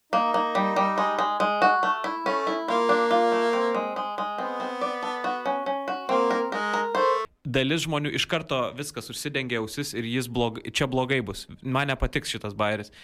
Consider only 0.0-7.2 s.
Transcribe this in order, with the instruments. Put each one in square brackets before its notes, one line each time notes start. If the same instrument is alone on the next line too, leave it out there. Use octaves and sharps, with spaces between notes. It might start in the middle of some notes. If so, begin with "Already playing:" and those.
[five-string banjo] A#3 [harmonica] D#4
[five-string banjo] A#3
G3
G3
G#3
G#3
G#3
F#4
A3
E4
[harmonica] A3 [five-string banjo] C#4
[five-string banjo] E4
[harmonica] A#3 [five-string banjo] F4
[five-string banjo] D4
F4
A3
C4
G#3
G#3
G#3
[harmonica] B3 [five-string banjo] C4
[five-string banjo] C4
D5
A4
F#4
C#4
C#4
F#4
[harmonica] A#3 [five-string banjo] C4
[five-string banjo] A#4
[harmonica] G#3 [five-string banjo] A#4
[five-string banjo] A#4
[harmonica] A3 [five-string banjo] C5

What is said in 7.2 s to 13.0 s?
dalis žmonių iš karto viskas užsidengia ausis ir jis blog, čia blogai bus. Man nepatiks šitas bairis.